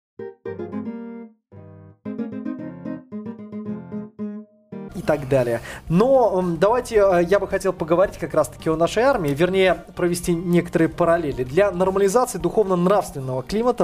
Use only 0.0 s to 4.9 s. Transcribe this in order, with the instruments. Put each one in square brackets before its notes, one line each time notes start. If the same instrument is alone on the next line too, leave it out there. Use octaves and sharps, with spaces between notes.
[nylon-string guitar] G4 A#4
G2 F3 G4 A#4
F4 G#4
G#3 C4
G3 A#3
G2 D#3
G#3 C4
A#3 C#4
G#3 C4
C4 D#4
F2 C#3 F3 C4 D#4
C4 D#4
G#3
G3 A#3
G#3
G#3
F2 C3 F3 G#3
G#3
G#3
D#3 G3 A#3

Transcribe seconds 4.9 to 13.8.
и так далее. Но давайте э, я бы хотел поговорить как раз-таки о нашей армии, вернее, провести некоторые параллели. Для нормализации духовно-нравственного климата